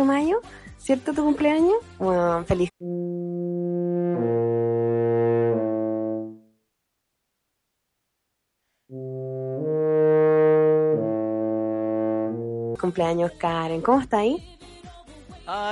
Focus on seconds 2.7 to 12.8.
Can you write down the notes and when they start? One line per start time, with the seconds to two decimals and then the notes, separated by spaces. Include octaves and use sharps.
2.81 F3
4.17 A#2
5.52 A2
8.91 C3
9.59 D#3
10.95 A2
12.30 A#2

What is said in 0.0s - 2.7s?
mayo, ¿cierto tu cumpleaños? Bueno, feliz